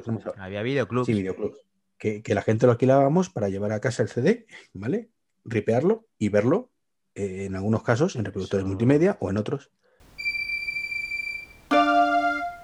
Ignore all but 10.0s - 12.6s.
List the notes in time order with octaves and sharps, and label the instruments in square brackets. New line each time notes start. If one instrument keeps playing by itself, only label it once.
[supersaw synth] D7
[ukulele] D4 D5 [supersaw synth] F5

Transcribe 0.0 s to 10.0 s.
Había videoclubs. Sí, videoclubs. Que, que la gente lo alquilábamos para llevar a casa el CD, ¿vale? Ripearlo y verlo, eh, en algunos casos, en reproductores Eso- multimedia o en otros,